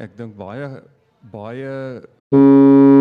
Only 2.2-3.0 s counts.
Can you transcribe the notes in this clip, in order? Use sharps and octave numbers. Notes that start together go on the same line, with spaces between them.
C#3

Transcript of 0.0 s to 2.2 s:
Ek dink baie baie